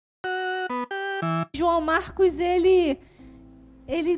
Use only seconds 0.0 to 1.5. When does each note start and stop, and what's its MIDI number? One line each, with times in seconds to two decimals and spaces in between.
0.24 0.66 66
0.70 0.84 59
0.91 1.20 67
1.22 1.43 52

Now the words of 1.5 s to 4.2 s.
João Marcos, ele ele